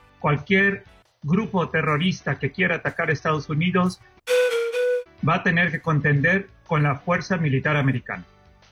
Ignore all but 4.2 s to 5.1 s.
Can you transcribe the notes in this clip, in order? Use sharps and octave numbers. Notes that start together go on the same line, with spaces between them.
B4
A#4
B4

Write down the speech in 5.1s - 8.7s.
va a tener que contender con la fuerza militar americana.